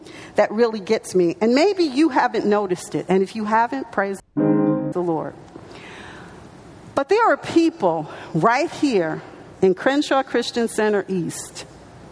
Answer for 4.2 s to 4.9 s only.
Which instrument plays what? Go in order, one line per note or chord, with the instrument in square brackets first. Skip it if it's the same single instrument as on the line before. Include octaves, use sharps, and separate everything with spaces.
[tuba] D3 [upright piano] D#3 G#3 C4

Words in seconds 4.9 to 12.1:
the Lord. But there are people right here in Crenshaw Christian Center East